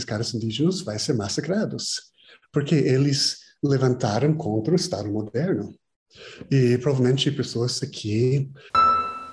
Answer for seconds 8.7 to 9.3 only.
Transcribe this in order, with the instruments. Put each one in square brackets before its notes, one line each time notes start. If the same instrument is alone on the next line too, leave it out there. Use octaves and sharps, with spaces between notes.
[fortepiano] E6